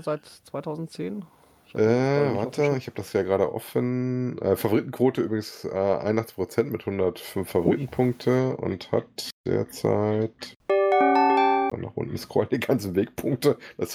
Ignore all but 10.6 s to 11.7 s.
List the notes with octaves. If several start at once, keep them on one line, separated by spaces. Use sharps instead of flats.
G4 D5
F#5
C#4
A5
G4
G5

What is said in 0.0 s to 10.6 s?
seit 2010? Ich Äh, warte, ich habe das ja gerade offen. Äh, Favoritenquote übrigens äh, 81% mit 105 Favoritenpunkte und hat derzeit,